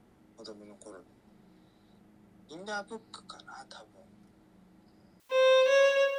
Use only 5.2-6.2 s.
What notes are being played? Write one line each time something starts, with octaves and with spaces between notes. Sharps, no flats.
C5
C#5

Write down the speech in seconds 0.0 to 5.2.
子供の頃に。キンダーブックかな、多分。